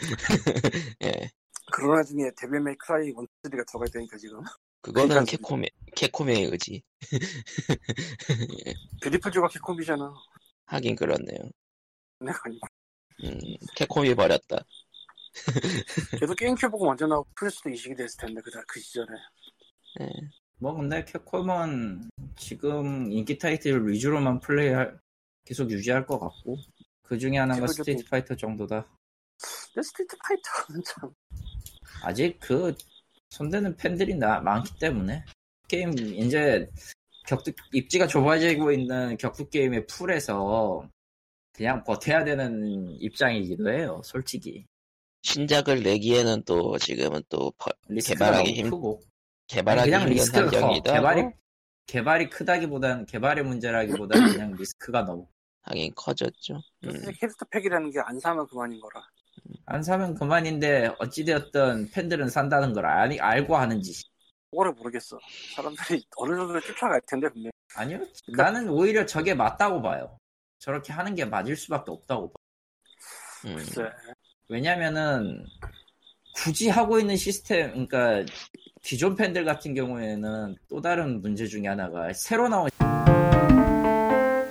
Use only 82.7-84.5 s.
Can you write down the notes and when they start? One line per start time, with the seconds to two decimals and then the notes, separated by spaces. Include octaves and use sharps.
82.80 A#2 D3
83.06 D3 F3
83.32 D3 D#4
83.49 C4
83.58 A3
83.67 D4
83.84 A3
84.10 C4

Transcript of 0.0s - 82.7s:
예. 그런 와중에 데빌 메이크라이 1, 2, 3가 들어가 있다니까 지금 그거는 캡콤의 캡콤의 의지. 뷰티풀 죠가 캡콤이잖아 하긴 그렇네요. 내가 아니고 음, 캡콤이 버렸다. 걔도 게임 큐브가 먼저 나오고 플스도 이식이 됐을 텐데 그, 그 시절에 예. 뭐 근데 캡콤은 지금 인기 타이틀 위주로만 플레이할 계속 유지할 것 같고 그 중에 하나가 스트리트 파이터 정도다. 근데 스트리트 파이터는 참 아직 그 손대는 팬들이 나, 많기 때문에 게임 이제 격투 입지가 좁아지고 있는 격투 게임의 풀에서 그냥 버텨야 되는 입장이기도 해요. 솔직히 신작을 내기에는 또 지금은 또 개발하기 힘- 크고 개발하기 그냥 힘든 리스크가 커. 환경이다. 개발이 개발이 크다기보다는 개발의 문제라기보다는 그냥 리스크가 너무 하긴 커졌죠. 음. 사실 캐릭터 팩이라는 게안 사면 그만인 거라. 안 사면 그만인데 어찌되었든 팬들은 산다는 걸 아니, 알고 하는 짓이 그거를 모르겠어. 사람들이 어느 정도 쫓아갈 텐데 분명. 아니요 나는 오히려 저게 맞다고 봐요 저렇게 하는 게 맞을 수밖에 없다고 봐 음. 글쎄. 왜냐면은 굳이 하고 있는 시스템 그러니까 기존 팬들 같은 경우에는 또 다른 문제 중에 하나가 새로 나온